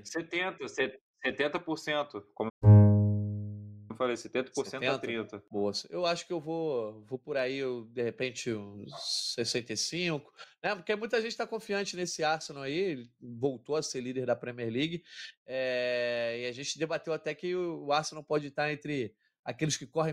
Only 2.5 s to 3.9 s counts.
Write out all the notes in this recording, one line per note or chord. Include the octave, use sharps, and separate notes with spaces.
G#2